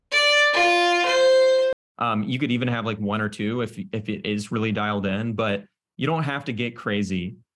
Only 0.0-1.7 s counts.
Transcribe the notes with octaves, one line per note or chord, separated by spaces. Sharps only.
D5
F4
C5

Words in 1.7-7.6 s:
um, you could even have like one or two if if it is really dialed in, but you don't have to get crazy.